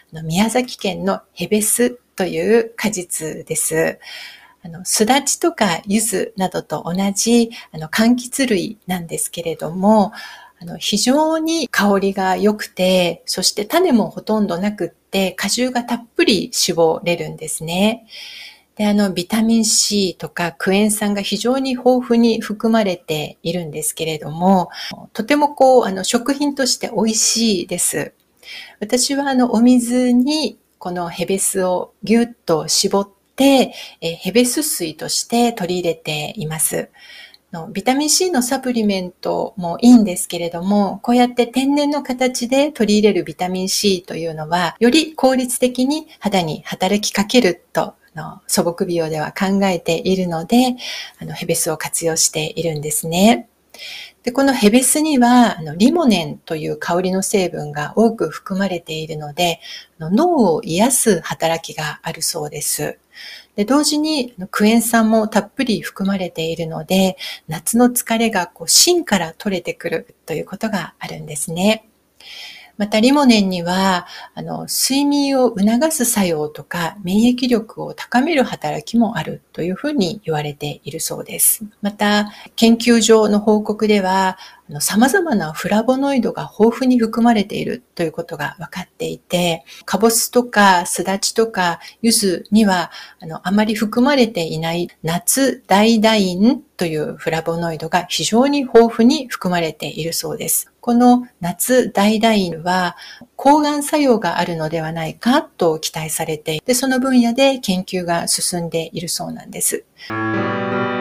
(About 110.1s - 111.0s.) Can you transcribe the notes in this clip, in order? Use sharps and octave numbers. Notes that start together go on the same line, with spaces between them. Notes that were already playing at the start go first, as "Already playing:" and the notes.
Already playing: A2
B2 G3
B2 G3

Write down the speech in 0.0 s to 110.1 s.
宮崎県のヘベスという果実です。あの、すだちとか柚子などと同じ、あの、柑橘類なんですけれども、あの、非常に香りが良くて、そして種もほとんどなくって、果汁がたっぷり絞れるんですね。で、あの、ビタミン C とかクエン酸が非常に豊富に含まれているんですけれども、とてもこう、あの、食品として美味しいです。私はあの、お水にこのヘベスをぎゅっと絞って、えヘベス水として取り入れています。のビタミン C のサプリメントもいいんですけれども、こうやって天然の形で取り入れるビタミン C というのは、より効率的に肌に働きかけるとの素朴美容では考えているので、あのヘベスを活用しているんですね。で、このヘベスには、あのリモネンという香りの成分が多く含まれているので、脳を癒す働きがあるそうです。で同時にクエン酸もたっぷり含まれているので、夏の疲れがこう芯から取れてくるということがあるんですね。また、リモネンには、あの、睡眠を促す作用とか、免疫力を高める働きもあるというふうに言われているそうです。また、研究上の報告では、様々なフラボノイドが豊富に含まれているということが分かっていて、カボスとかスダチとかユズにはあのあまり含まれていない夏ダイダインというフラボノイドが非常に豊富に含まれているそうです。この夏ダイダインは抗がん作用があるのではないかと期待されていて、その分野で研究が進んでいるそうなんです。